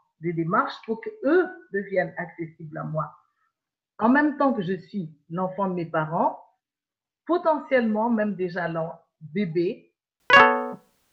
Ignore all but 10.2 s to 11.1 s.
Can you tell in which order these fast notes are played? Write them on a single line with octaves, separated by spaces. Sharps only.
B4 C#5 B3 A4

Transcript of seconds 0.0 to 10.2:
des démarches pour que eux deviennent accessibles à moi. En même temps que je suis l'enfant de mes parents, potentiellement même déjà l'enfant bébé,